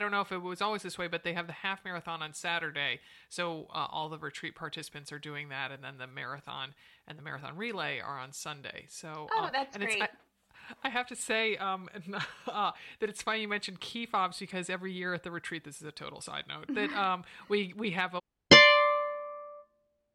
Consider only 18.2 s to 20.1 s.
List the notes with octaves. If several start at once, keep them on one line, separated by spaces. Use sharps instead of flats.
D5 C6